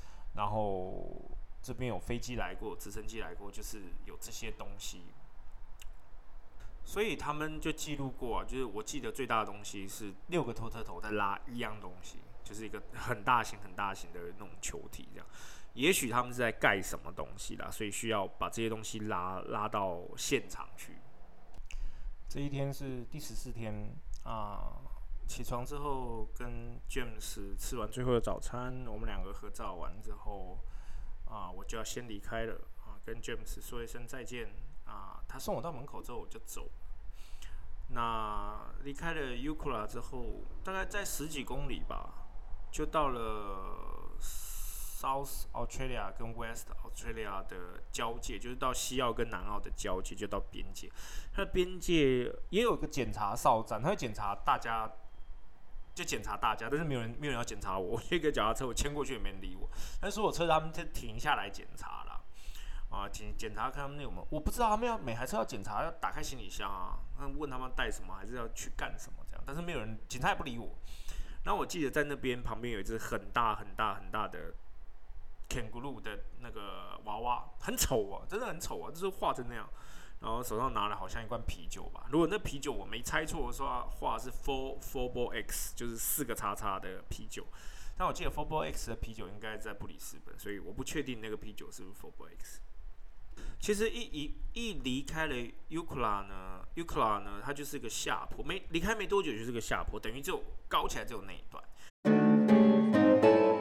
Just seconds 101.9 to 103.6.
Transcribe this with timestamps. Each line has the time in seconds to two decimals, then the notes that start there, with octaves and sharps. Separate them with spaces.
102.05 D2 D#3 A3 D4 F#4
102.48 D3 G#3 A3 C#4 G4 G#4
102.93 G#2 C4 D#4
103.22 G2 E4 A4 C#5 G#5 A5